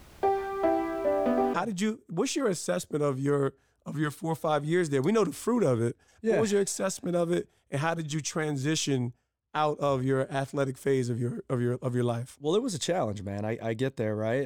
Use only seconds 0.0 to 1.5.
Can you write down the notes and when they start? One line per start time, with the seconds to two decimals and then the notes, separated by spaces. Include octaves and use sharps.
0.23 G4
0.63 E4
1.05 D4
1.26 B3
1.38 G4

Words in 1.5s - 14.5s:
How did you? What's your assessment of your of your four or five years there? We know the fruit of it. Yeah. What was your assessment of it, and how did you transition out of your athletic phase of your of your of your life? Well, it was a challenge, man. I, I get there, right?